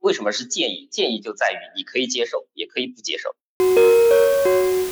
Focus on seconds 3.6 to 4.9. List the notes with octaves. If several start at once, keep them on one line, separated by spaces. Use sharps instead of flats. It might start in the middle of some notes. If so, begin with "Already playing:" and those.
Already playing: F#4
A#4
C#5
F#4